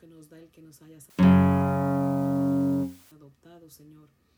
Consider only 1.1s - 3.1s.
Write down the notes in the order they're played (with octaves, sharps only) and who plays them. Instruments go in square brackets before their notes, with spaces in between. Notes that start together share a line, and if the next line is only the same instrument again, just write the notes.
[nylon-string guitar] F#2 C#3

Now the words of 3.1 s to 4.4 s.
adoptado, Señor,